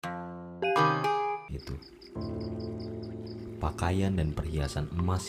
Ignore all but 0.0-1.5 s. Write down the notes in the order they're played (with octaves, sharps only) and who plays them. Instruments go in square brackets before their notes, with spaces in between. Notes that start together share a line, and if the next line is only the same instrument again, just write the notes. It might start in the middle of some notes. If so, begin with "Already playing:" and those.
[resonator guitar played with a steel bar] F2
[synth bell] G4 F5 D#7
[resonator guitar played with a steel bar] C3 D#3 C#4 [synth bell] B5 D6 G6
[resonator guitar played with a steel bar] G#4 [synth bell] D7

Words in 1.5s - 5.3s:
itu. Pakaian dan perhiasan emas